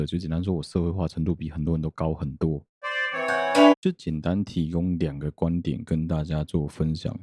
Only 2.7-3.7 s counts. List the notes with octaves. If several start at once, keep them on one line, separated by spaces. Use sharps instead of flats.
C5 D5
E3 C4 C#5 C#7
F#5 G6
C#4 D4 B4 D5 E5 G5 F7